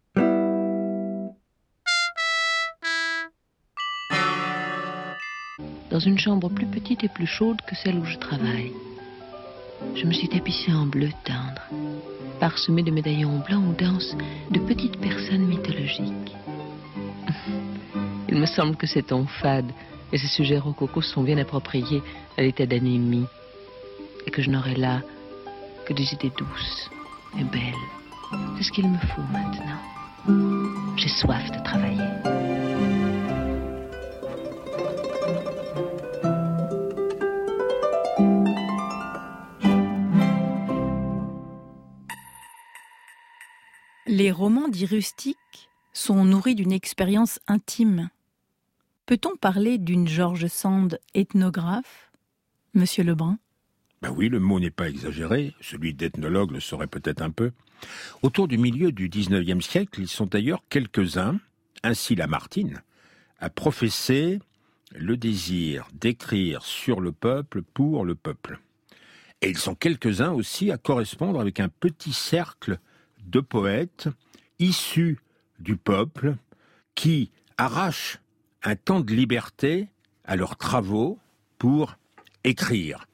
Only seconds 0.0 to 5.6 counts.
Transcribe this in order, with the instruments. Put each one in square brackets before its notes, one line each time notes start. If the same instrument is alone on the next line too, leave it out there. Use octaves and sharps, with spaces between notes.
[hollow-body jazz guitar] G3 B3 E4
[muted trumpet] F5
E5
E4
[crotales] D6 B6 F#7
[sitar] D3 F3 F#3 [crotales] D#6 A6
[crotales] C7 E7